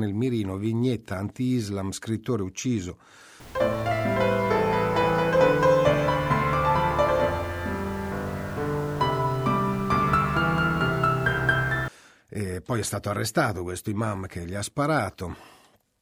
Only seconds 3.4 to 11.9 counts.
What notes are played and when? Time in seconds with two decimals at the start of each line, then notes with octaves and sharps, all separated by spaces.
3.55 C5
3.60 A2 D5
3.86 F5
3.91 E5
4.05 G3
4.16 C5
4.20 B4
4.50 A1 A4
4.73 B4
4.95 E3 B4
5.18 B4
5.33 C5
5.41 D3 B4
5.63 C5
5.85 D2 D5
6.08 B5
6.30 D2 C6
6.53 D6
6.65 A5
6.75 F3 B5
6.99 D5
7.08 C5
7.20 F2 D5
7.66 G3
8.11 G1
8.56 D3
9.00 C3 B5
9.46 G3 D6
9.90 D2 D6
10.13 E6
10.36 E3 F6
10.58 F6
10.81 C3 F6
11.04 E6
11.26 C2 G6
11.49 G6
11.71 A6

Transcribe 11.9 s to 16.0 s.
E poi è stato arrestato questo imam che gli ha sparato.